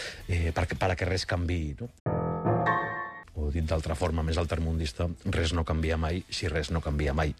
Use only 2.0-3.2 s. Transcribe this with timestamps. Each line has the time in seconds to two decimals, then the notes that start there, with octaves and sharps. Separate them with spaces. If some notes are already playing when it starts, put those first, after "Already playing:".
2.06 E1
2.45 D#1 A1 F4 C#5
2.66 A5 C6 C#6 G6 A6 A#6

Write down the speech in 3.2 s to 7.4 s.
o dit d'altra forma més altermundista res no canvia mai si res no canvia mai.